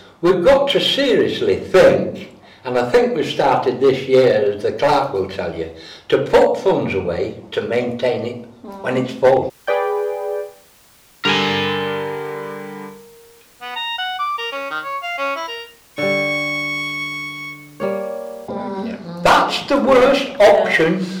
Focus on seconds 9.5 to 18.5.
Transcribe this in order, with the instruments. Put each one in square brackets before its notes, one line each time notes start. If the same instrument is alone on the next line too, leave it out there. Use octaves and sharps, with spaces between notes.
[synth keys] G#4 B4 D5 G5
[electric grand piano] D3 G3 [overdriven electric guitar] A#4 G#5
[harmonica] B3
A#5
F#5
D6
A#4
C#4
D#3
C#5
F5
C#4
E4
A#4
[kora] D3 G3 [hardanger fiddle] C#6
[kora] G3 A#3 C#5